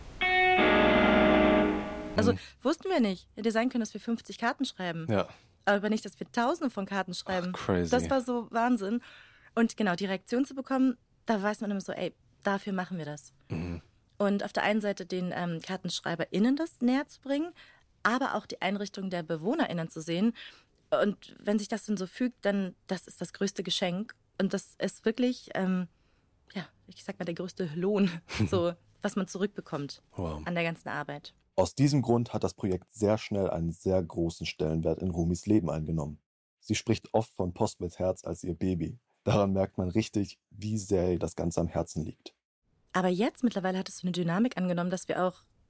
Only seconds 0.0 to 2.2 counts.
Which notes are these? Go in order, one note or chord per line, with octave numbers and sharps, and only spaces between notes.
F#4
B1 G#3 A#3 D4